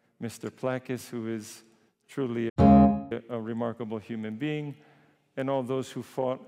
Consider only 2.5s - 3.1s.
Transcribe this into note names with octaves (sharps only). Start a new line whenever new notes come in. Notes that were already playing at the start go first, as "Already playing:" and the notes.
D#2 C#3 G#3